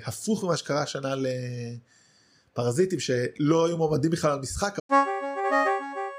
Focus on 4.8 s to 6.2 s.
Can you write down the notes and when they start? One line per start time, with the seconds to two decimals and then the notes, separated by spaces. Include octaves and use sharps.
4.91 C#4 C#5
5.06 G4
5.22 C#4
5.36 G4
5.43 C#5
5.51 C#4 D#5
5.65 G4 C#5
5.80 C#4
5.96 G4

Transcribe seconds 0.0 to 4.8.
הפוך ממה שקרה השנה לפרזיטים שלא היו מועמדים בכלל למשחק,